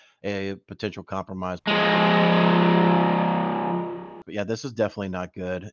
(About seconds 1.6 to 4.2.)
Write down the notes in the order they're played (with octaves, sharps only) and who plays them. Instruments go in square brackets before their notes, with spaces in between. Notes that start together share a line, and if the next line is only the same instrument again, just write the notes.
[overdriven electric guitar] F3 G#3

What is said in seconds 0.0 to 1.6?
a potential compromise.